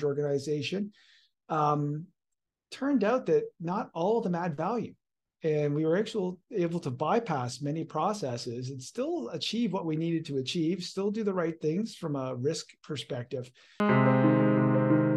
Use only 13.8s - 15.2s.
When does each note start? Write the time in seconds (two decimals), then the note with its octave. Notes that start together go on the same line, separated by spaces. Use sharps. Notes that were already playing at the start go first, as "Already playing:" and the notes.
Already playing: G#3
13.89 C3
14.06 C4
14.24 D#3
14.40 G#3
14.57 C3
14.74 C4
14.90 D#3